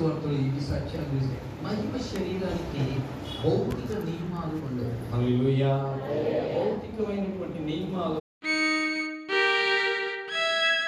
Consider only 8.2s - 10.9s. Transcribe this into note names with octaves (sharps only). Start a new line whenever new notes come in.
D#4 C#7
G4 A#4
E5 G#6